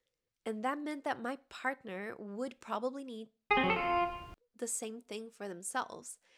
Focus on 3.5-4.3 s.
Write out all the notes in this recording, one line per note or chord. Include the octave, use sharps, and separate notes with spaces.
G#4
C4
F#3
A4
F4